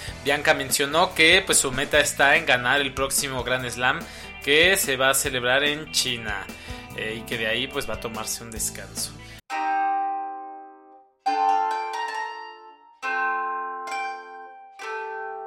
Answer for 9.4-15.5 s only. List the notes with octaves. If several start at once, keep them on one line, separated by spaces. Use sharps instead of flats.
C4 D#4 G4 A#5
D4 F4 A4 G5
F5
G5
A#5
A5
A#5
A3 C4 F4
F5
G5
A3 C4 G4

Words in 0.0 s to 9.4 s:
Bianca mencionó que pues su meta está en ganar el próximo Grand Slam que se va a celebrar en China eh, y que de ahí pues va a tomarse un descanso.